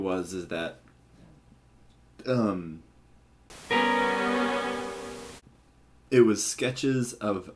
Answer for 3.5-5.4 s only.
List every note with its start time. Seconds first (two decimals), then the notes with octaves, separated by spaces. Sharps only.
3.71 G3 B3 C#4 A#4 B4 A#5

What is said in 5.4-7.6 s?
it was sketches of